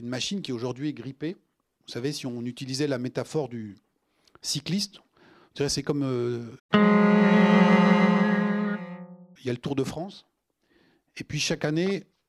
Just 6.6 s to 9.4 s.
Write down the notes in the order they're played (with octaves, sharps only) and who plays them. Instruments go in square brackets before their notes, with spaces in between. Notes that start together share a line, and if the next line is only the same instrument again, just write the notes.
[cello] F3 F#3 [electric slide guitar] G#3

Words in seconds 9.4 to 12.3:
il y a le Tour de France, et puis chaque année,